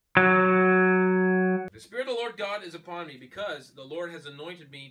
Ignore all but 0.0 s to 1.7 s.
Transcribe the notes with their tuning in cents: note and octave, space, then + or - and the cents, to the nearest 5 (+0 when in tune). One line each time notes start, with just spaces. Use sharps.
F#3 +5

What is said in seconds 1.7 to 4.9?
The Spirit of the Lord God is upon me because the Lord has anointed me